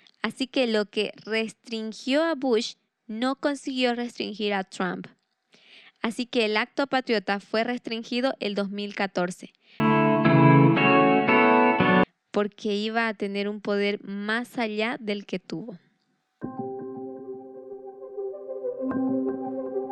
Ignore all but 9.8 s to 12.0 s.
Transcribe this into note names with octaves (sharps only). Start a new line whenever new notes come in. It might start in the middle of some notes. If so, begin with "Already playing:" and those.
Already playing: D3 A3 E4
C#3 E3 A3 E4
A3 C#4 F#4 C#5
B3 E4 A4 C#5
F#3 B3 D4 A4 C#5